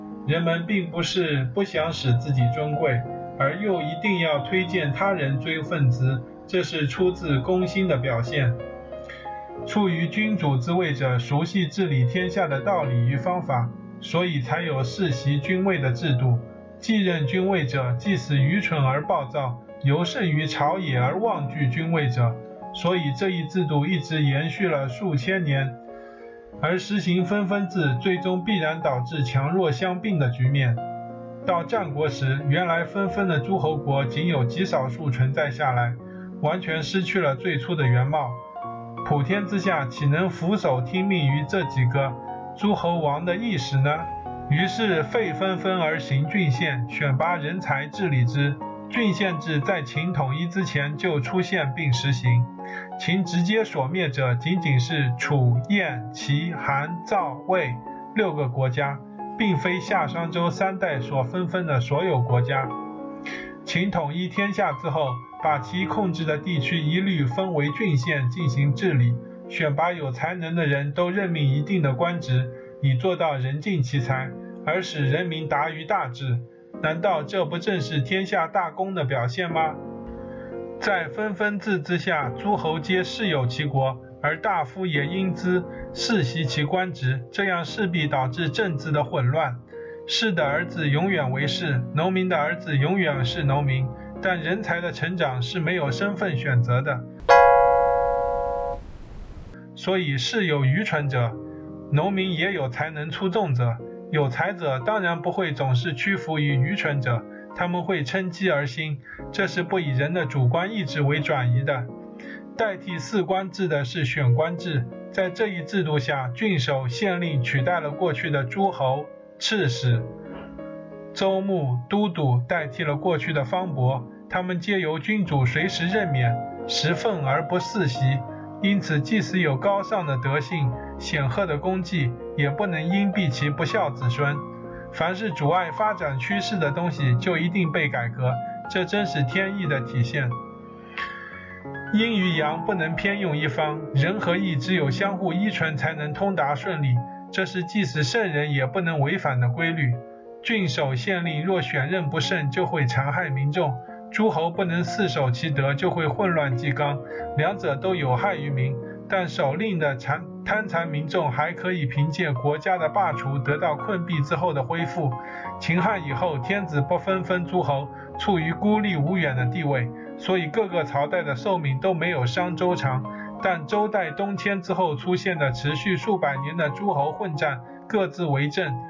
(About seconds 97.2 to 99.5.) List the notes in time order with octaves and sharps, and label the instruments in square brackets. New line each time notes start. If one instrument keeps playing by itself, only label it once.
[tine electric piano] B4 C#5 F5 G#5 B5